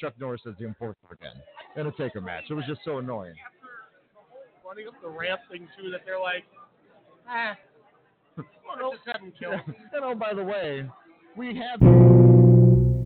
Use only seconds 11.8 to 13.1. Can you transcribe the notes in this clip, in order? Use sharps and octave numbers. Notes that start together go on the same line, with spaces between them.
B1 B2 D3 F3